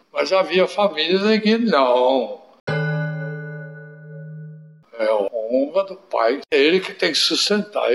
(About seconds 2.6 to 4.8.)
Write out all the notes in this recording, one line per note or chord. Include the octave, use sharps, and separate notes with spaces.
D#3 A4 C#5 F#6